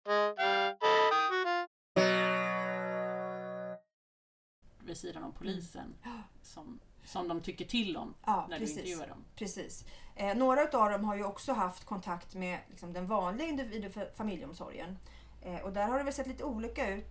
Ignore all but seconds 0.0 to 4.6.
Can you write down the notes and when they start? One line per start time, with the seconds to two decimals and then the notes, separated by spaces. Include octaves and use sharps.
0.08 G#3 D#5
0.39 G3 F5 G5
0.83 A4 D#5 B5
1.11 G5 D#6
1.30 F#4
1.45 F4
1.96 B2 F#3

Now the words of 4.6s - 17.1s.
vid sidan av polisen mm. som som de tycker till om ja, när precis. du intervjuar dem. Precis. Eh, några av dem har ju också haft kontakt med liksom, den vanliga individ och familjeomsorgen. Eh, och där har det väl sett lite olika ut.